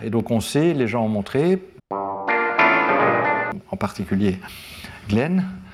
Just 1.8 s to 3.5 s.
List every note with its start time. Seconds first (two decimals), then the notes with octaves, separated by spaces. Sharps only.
1.91 G2
2.28 A#3 D4 F4
2.58 E3 A3 B3 C#4 D4 F4
2.88 G2 C#3 F3
3.00 G2 A#2 G#3
3.25 D4